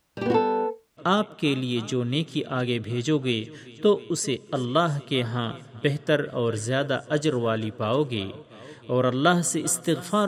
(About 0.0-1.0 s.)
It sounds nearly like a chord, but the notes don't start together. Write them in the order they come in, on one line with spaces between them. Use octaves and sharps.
G3 G4 B3 F#4 A4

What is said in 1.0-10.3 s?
آپ کے لیے جو نیکی آگے بھیجو گے تو اسے اللہ کے ہاں بہتر اور زیادہ اجر والی پاؤ گے اور اللہ سے استغفار